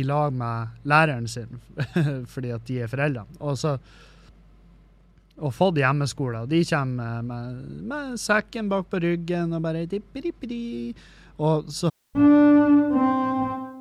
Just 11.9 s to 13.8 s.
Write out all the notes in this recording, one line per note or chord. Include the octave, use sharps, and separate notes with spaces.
D4
C4